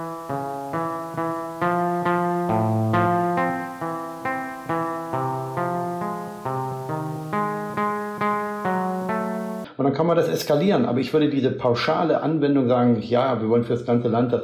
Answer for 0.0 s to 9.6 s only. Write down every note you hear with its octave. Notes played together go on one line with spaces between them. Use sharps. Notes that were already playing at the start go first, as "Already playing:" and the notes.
Already playing: E3
C#3
E3
E3
F3
F3
A2
F3
C4
E3
C4
E3
C3
F3
G#3
C3
D#3
G#3
G#3
G#3
F#3
A3